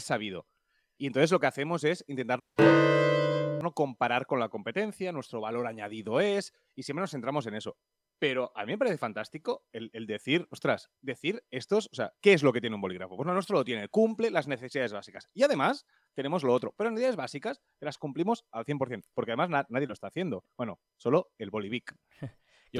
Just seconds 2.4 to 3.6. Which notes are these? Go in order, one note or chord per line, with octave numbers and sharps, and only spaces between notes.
D3 D#4 E4 B4 C5 D5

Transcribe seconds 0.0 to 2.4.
sabido. Y entonces lo que hacemos es intentar